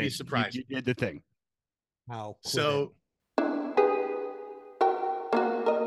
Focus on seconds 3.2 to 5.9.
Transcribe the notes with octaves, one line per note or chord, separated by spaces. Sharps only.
D4 E4
G4 G#4 B4
F#4 A#4 G5
A#3 F4 F#4
A#4 D#5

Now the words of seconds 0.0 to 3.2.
You- surprised. You, did the thing. Ow, quit So